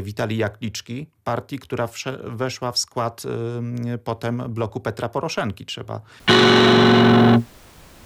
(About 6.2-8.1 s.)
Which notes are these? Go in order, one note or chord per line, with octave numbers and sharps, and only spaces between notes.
A#2 F#4 G#4